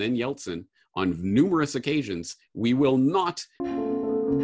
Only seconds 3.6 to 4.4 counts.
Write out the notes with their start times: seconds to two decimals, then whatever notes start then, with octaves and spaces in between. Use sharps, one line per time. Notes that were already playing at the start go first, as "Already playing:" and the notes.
Already playing: C#4 F4
3.71 A#3
3.77 A3
3.90 B3
4.03 A3
4.09 B3
4.23 B3
4.27 C#3 A#3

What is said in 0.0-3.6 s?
then Yeltsin on numerous occasions we will not